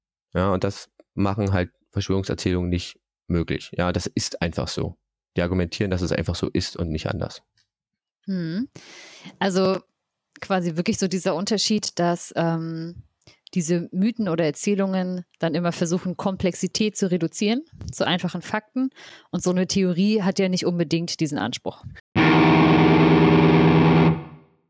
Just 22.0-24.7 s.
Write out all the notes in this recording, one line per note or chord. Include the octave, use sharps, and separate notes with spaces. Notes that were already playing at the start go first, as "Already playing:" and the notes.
E2 D#3